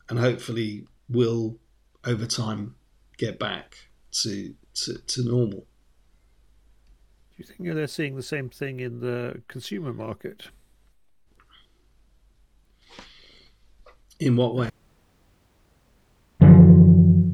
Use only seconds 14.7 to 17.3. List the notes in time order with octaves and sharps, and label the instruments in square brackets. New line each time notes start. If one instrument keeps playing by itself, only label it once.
[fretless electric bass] F#2 D3 E3 F3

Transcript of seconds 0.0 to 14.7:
And hopefully, will over time get back to to, to normal. Do you think they're seeing the same thing in the consumer market? In what way?